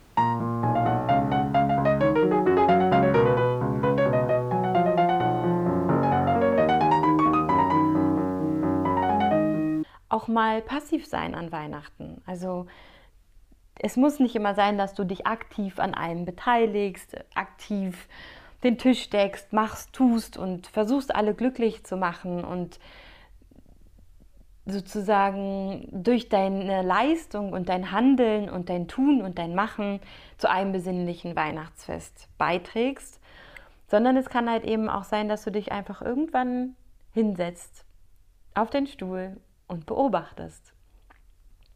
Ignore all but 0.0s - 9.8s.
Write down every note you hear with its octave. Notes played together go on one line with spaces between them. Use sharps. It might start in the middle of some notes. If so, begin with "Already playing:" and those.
A#2 A#5
A#2
B1 G#5
F5
B1 F#5
C#2 F5
C#2 F#5
C#2 F5
F5
C#2
D#5
D#3 C#5
A#4
F#3
G#4
F#2 F#4
G#4
F#3 F5
F#5
C#2 F5
C#5
B2 A#4
B4
B2 B4
C#2
C#2 B4
C#5
B2
D#5
B2 D#5
F#3 G#5
F#5
F3 F5
D#5
F3 F5
F#5
B1 F#5
F3
F#2
F#1
G#5
F#2 F#5
F5
A#3
C#5
C#5
D#2 D#5
F#5
D#2 G#5
A#5
D#3 B5
C#6
D#2
D#6
F#2 B5
A#5
D#3 B5
F#2
F#2
D#3
F#2
F#2 B5
A#5
F#5
G#3 G#5
F#5
D#3 D#5
D#3